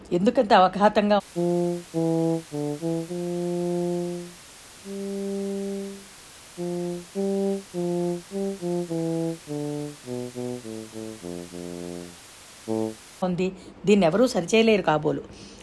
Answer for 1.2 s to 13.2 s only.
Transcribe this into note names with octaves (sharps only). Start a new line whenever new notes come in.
F3
E3
D3
E3
F3
G3
F3
G3
F3
G3
F3
E3
D3
B2
B2
A2
A2
F2
F2
A2